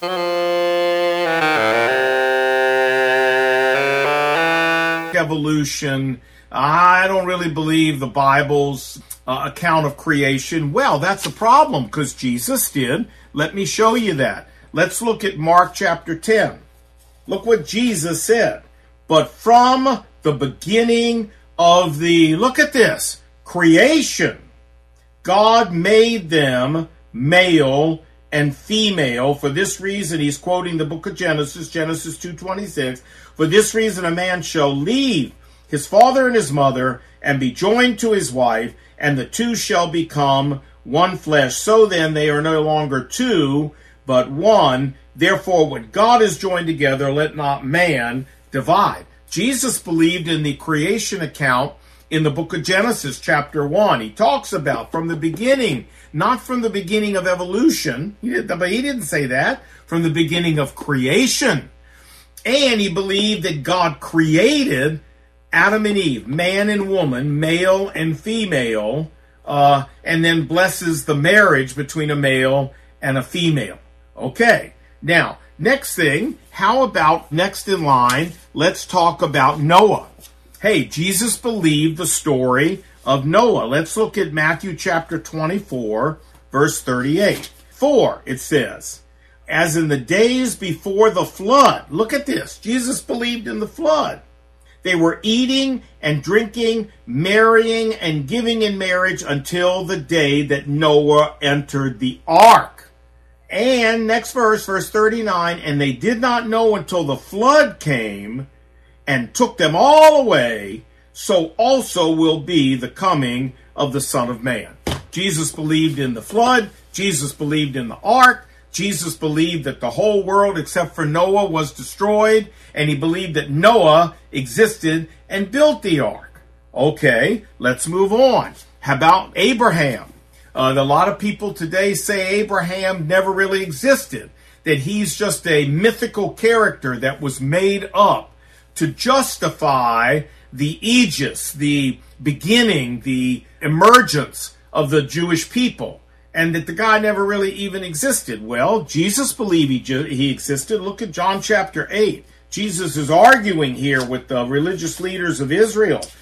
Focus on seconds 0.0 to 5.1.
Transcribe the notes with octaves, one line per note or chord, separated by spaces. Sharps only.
F3
F#3
F3
E3
D#3
A2
A#2
C3
C#3
D3
E3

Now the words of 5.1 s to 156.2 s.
evolution. I don't really believe the Bible's uh, account of creation. Well, that's a problem because Jesus did. Let me show you that. Let's look at Mark chapter 10. Look what Jesus said. But from the beginning of the, look at this, creation, God made them male and female. For this reason, he's quoting the book of Genesis, Genesis 2.26. For this reason, a man shall leave his father and his mother and be joined to his wife, and the two shall become one flesh. So then they are no longer two, but one. Therefore, what God has joined together, let not man divide. Jesus believed in the creation account in the book of Genesis, chapter 1. He talks about from the beginning, not from the beginning of evolution, he didn't, but he didn't say that, from the beginning of creation. And he believed that God created Adam and Eve, man and woman, male and female, uh, and then blesses the marriage between a male and a female. Okay, now, next thing, how about next in line, let's talk about Noah. Hey, Jesus believed the story of Noah. Let's look at Matthew chapter 24, verse 38. For, it says, as in the days before the flood. Look at this. Jesus believed in the flood. They were eating and drinking, marrying and giving in marriage until the day that Noah entered the ark. And next verse, verse 39, and they did not know until the flood came and took them all away, so also will be the coming of the Son of Man. Jesus believed in the flood. Jesus believed in the ark. Jesus believed that the whole world except for Noah was destroyed, and he believed that Noah existed and built the ark. Okay, let's move on. How about Abraham? Uh, a lot of people today say Abraham never really existed, that he's just a mythical character that was made up to justify the aegis, the beginning, the emergence of the Jewish people, and that the guy never really even existed. Well, Jesus believed he, he existed. Look at John chapter 8. Jesus is arguing here with the religious leaders of Israel